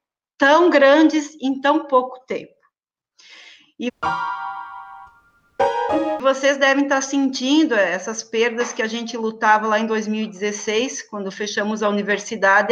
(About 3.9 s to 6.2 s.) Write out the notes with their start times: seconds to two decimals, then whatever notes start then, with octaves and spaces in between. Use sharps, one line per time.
4.03 G5 A#5 B5 C#6 D6 F6
5.59 A#4 B4 C#5 G5 G#5 A#5
5.89 D#4 E4 C#5 D#5 G#5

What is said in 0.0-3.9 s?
tão grandes em tão pouco tempo. E